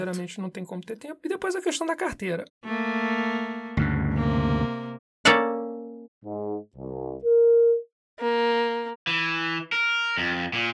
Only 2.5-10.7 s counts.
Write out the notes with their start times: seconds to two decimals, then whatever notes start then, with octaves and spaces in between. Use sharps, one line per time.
2.65 A3 A#3
3.77 D2 G2 C#3
4.15 C3 A#3
5.25 A#3 C#4 A4 D5 F5 F#5
6.25 G#2
6.76 C2
7.24 A#4
8.20 A#3
9.07 E3
9.72 A#4
10.17 F2
10.53 A#2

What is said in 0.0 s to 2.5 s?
verdadeiramente não tem como ter tempo. E depois a questão da carteira.